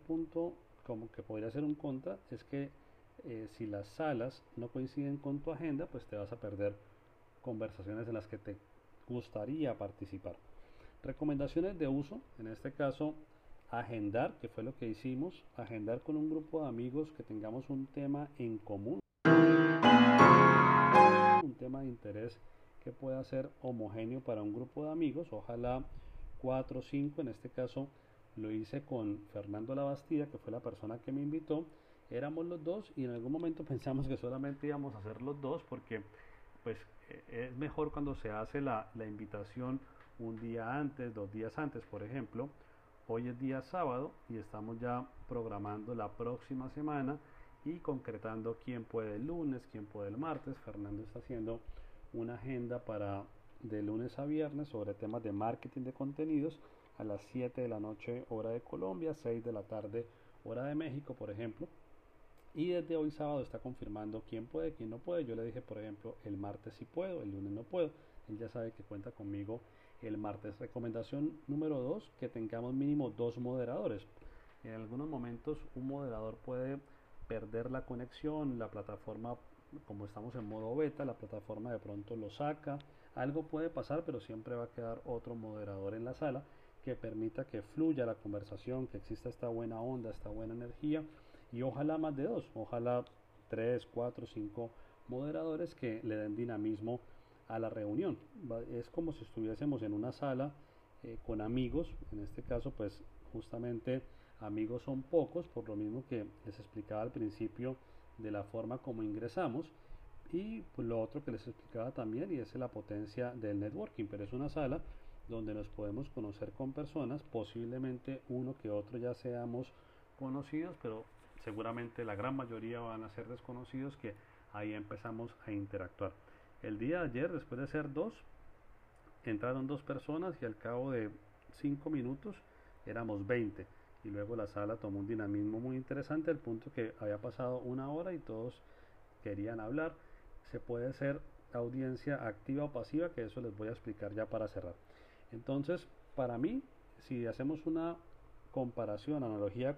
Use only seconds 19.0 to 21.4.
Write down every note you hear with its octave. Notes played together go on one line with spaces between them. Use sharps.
C3 D#3 E3
A#1 B3 G#5 F#7
E1 F#2 C#3 F3 C#6
G#1 F#3 C5 G#5